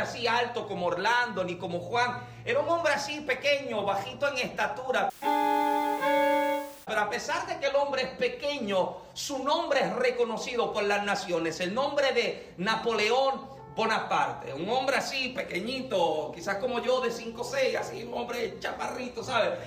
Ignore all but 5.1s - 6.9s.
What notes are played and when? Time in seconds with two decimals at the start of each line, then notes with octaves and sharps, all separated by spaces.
5.22 D4 G#4
6.00 D4 C#5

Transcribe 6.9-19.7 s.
pero a pesar de que el hombre es pequeño, su nombre es reconocido por las naciones. El nombre de Napoleón Bonaparte, un hombre así, pequeñito, quizás como yo de 5 o 6, así, un hombre chaparrito, ¿sabes?